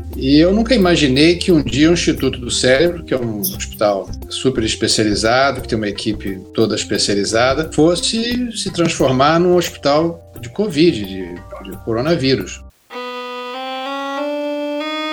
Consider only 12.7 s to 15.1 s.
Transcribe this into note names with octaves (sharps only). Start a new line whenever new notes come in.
B3
C4
C#4
D4
D#4